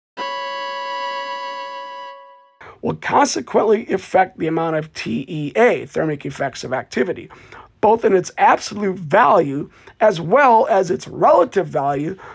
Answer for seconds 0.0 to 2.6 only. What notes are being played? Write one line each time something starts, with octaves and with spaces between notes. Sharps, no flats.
C#5 B5